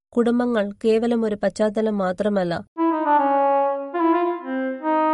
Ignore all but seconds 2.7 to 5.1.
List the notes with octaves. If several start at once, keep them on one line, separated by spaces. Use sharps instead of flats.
E4
D#4
D4
C#4
F4
E4
F4
C4
D#4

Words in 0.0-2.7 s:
കുടുംബങ്ങൾ കേവലം ഒരു പശ്ചാത്തലം മാത്രമല്ല